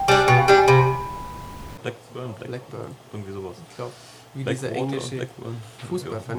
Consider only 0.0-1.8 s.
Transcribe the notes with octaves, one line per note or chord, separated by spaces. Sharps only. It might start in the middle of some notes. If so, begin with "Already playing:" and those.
Already playing: G5
G3 D4 G#5
B2 G5
F5
G3 D4 G5
G#5
C3 B5